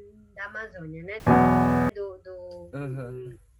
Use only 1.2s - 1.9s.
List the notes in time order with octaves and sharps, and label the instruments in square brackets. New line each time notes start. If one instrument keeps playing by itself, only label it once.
[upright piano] E2 B2 F#3 B3 G#5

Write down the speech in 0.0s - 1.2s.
da Amazônia, né?